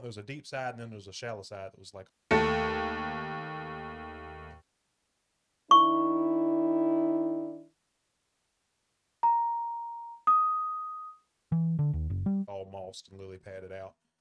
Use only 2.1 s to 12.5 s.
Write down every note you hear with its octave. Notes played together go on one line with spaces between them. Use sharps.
D#2 A3 A5 C#7
D#3 D4 E4 C#6
A#5
D#6
E3
D3
D#2
F#1
G3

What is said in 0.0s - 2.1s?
There was a deep side, and then there was a shallow side that was like